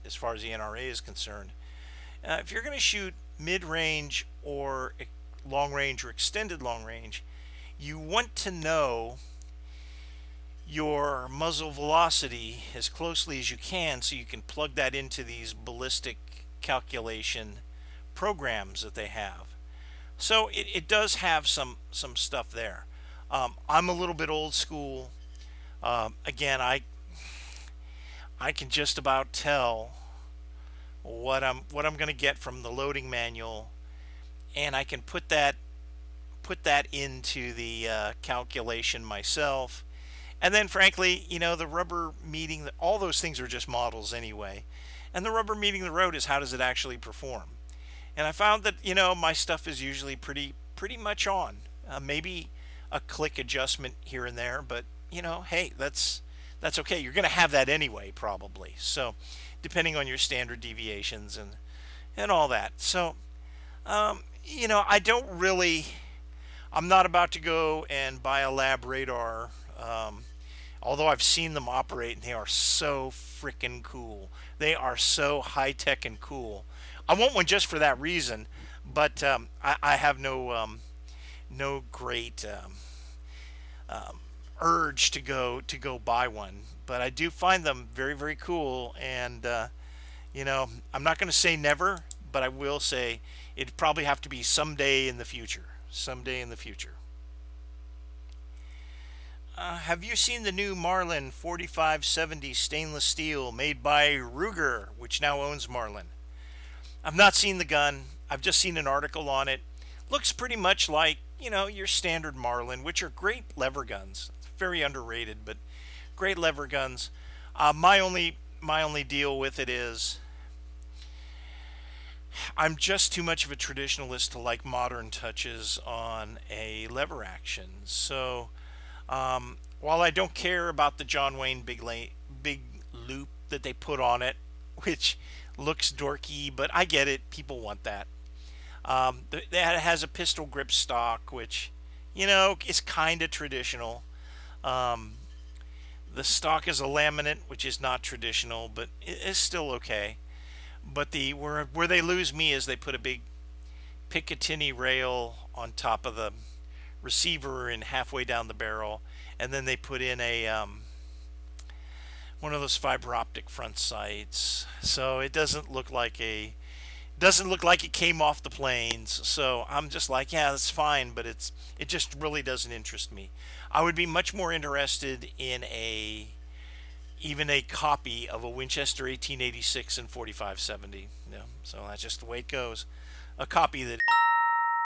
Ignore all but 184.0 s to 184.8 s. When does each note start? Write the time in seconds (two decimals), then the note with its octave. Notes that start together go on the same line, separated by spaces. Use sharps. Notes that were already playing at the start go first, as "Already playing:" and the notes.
Already playing: A#6
184.08 A#5 E6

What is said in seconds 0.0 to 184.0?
as far as the NRA is concerned, uh, if you're going to shoot mid range or long range or extended long range, you want to know your muzzle velocity as closely as you can so you can plug that into these ballistic calculation programs that they have. So it, it does have some some stuff there. Um, I'm a little bit old school. Um, again, I I can just about tell what I'm what I'm going to get from the loading manual, and I can put that put that into the uh, calculation myself. And then, frankly, you know, the rubber meeting all those things are just models anyway. And the rubber meeting the road is how does it actually perform? and I found that you know my stuff is usually pretty pretty much on. Uh, maybe a click adjustment here and there, but you know, hey, that's that's okay. You're going to have that anyway, probably. So, depending on your standard deviations and and all that. So, um, you know, I don't really. I'm not about to go and buy a LabRadar. Um, although I've seen them operate and they are so freaking cool. They are so high tech and cool. I want one just for that reason, but um, I, I, have no um, no great um, um, urge to go to go buy one. But I do find them very very cool, and uh, you know I'm not going to say never, but I will say it'd probably have to be someday in the future. Someday in the future. Uh, have you seen the new Marlin 4570 stainless steel made by Ruger, which now owns Marlin? I've not seen the gun. I've just seen an article on it. Looks pretty much like, you know, your standard Marlin, which are great lever guns. Very underrated, but great lever guns. Uh, my only my only deal with it is I'm just too much of a traditionalist to like modern touches on a lever action. So um, while I don't care about the John Wayne big la- big loop that they put on it, which looks dorky, but I get it. People want that. Um, that has a pistol grip stock, which you know is kind of traditional. Um, the stock is a laminate, which is not traditional, but it is still okay. But the where where they lose me is they put a big Picatinny rail on top of the receiver and halfway down the barrel, and then they put in a um, one of those fiber optic front sights. So it doesn't look like a doesn't look like it came off the planes. So I'm just like, yeah, that's fine, but it's it just really doesn't interest me. I would be much more interested in a even a copy of a Winchester 1886 and 4570. Yeah, so that's just the way it goes. A copy that